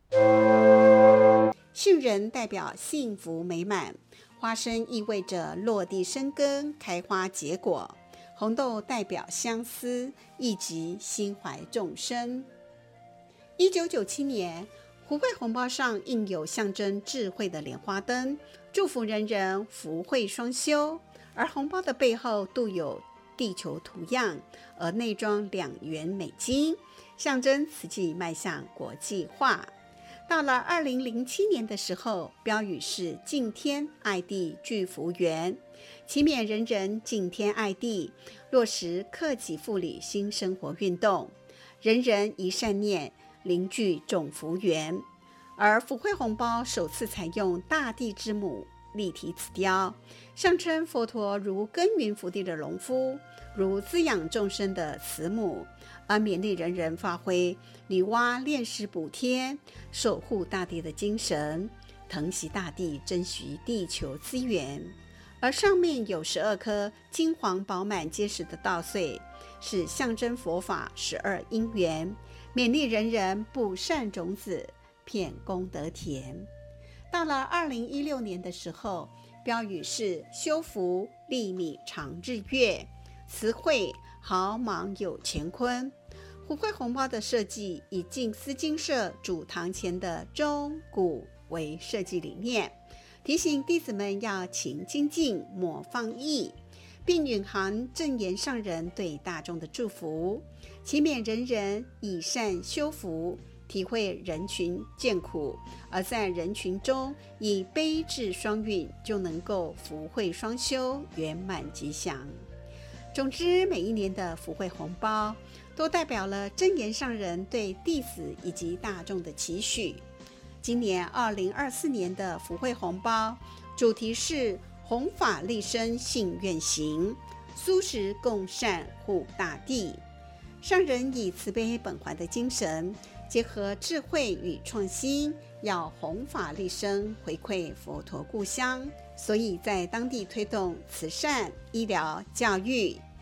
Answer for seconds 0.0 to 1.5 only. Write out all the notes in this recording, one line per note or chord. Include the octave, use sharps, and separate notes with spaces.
A2 C5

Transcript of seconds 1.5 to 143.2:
杏仁代表幸福美满。花生意味着落地生根、开花结果；红豆代表相思，意及心怀众生。一九九七年，胡慧红包上印有象征智慧的莲花灯，祝福人人福慧双修。而红包的背后镀有地球图样，而内装两元美金，象征瓷器迈向国际化。到了二零零七年的时候，标语是“敬天爱地聚福缘”，祈勉人人敬天爱地，落实克己复礼新生活运动，人人一善念，凝聚众福缘。而福慧红包首次采用大地之母立体瓷雕，象征佛陀如耕耘福地的农夫，如滋养众生的慈母。而勉励人人发挥女娲炼石补天、守护大地的精神，疼惜大地，珍惜地球资源。而上面有十二颗金黄饱满结实的稻穗，是象征佛法十二因缘，勉励人人布善种子，遍功德田。到了二零一六年的时候，标语是“修福利米长日月”。词汇豪莽有乾坤，虎慧红包的设计以静思金社主堂前的钟鼓为设计理念，提醒弟子们要勤精进，莫放逸，并蕴含正言上人对大众的祝福，祈勉人人以善修福，体会人群艰苦，而在人群中以悲智双运，就能够福慧双修，圆满吉祥。总之，每一年的福慧红包都代表了真言上人对弟子以及大众的期许。今年二零二四年的福慧红包主题是“弘法利生信愿行，蔬食共善护大地”。上人以慈悲本怀的精神，结合智慧与创新，要弘法利生，回馈佛陀故乡。所以在当地推动慈善、医疗、教育。